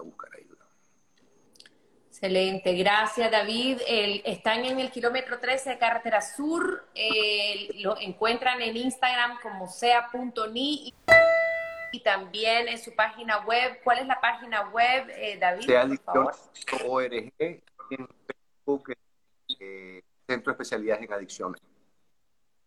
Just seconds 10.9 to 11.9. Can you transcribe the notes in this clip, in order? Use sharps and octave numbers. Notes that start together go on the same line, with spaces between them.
E5 B6